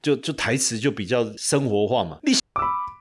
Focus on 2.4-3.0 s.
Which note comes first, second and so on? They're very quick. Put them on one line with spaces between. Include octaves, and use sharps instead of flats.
D6 E6 B5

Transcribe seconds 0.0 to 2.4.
就就台词就比较生活化嘛，你。